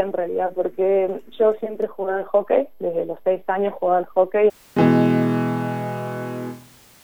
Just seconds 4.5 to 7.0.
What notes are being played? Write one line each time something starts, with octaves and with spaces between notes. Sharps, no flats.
B2 E3 G#3